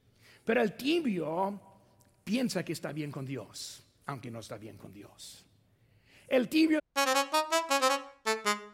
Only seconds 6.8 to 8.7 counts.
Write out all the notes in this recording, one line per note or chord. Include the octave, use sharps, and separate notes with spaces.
C#4
C4
C#4
D#4
E4
C#4
C4
C#4
A3
G#3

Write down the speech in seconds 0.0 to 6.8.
Pero el tibio piensa que está bien con Dios, aunque no está bien con Dios. El tibio